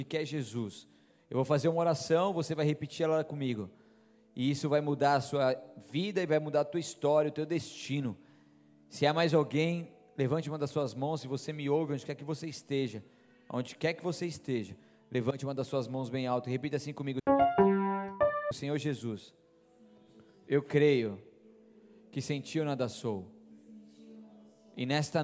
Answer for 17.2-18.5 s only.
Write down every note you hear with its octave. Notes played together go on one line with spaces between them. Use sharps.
C#4
F5
G3
D5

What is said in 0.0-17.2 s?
quer Jesus, eu vou fazer uma oração, você vai repetir ela comigo. E isso vai mudar a sua vida e vai mudar a tua história, o teu destino. Se há mais alguém, levante uma das suas mãos, se você me ouve, onde quer que você esteja, onde quer que você esteja, levante uma das suas mãos bem alto e repita assim comigo: